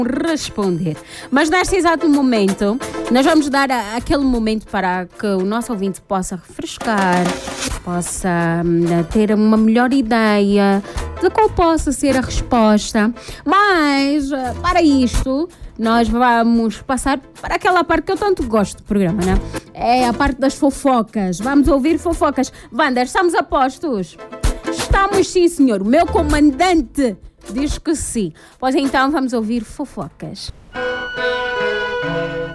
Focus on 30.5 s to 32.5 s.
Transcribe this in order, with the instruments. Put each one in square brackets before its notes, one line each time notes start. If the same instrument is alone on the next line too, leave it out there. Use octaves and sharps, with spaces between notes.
[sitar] A2 B3 [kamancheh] F#6
[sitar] A3 B3 [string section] B4
[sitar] G#3 G#4
C#3 E3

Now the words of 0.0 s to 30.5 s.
responder. Mas neste exato momento, nós vamos dar aquele momento para que o nosso ouvinte possa refrescar, possa hum, ter uma melhor ideia de qual possa ser a resposta. Mas, eh, para isto, nós vamos passar para aquela parte que eu tanto gosto do programa, né? É a parte das fofocas. Vamos ouvir fofocas. Wander, estamos a postos? Estamos sim, senhor. O meu comandante diz que sim. Pois então vamos ouvir fofocas.